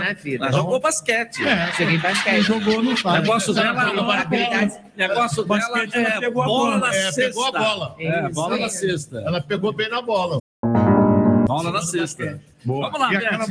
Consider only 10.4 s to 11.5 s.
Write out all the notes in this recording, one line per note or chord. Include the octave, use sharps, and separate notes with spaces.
A#2
G#2
G2
G#2
A#2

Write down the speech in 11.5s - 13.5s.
Bola na cesta. Boa. Vamos lá, e aquela Bete.